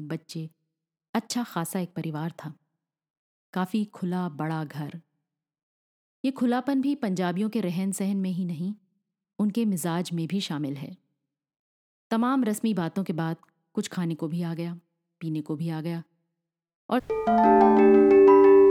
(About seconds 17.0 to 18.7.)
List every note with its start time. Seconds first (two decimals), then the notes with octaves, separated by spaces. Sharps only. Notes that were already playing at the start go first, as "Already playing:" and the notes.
17.10 A4
17.27 A3 F5
17.38 A5
17.44 D4 G4
17.61 A3 G5
17.77 D4 G4
17.94 D4
18.11 G4
18.27 D4 B5
18.44 G4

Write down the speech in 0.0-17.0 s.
बच्चे अच्छा खासा एक परिवार था। काफ़ी खुला, बड़ा घर। ये खुलापन भी पंजाबियों के रहन सहन में ही नहीं, उनके मिजाज में भी शामिल है। तमाम रस्मी बातों के बाद कुछ खाने को भी आ गया, पीने को भी आ गया, और